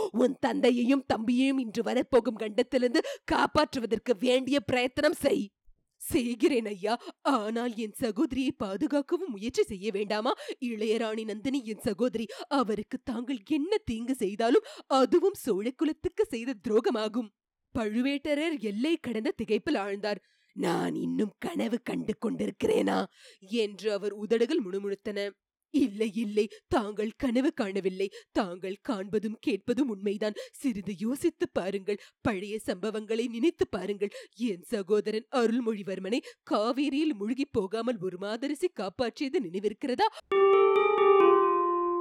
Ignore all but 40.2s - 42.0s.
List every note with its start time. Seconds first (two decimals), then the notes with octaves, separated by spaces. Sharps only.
40.32 G4
40.53 A4
40.76 G#4
40.98 G4
41.20 F4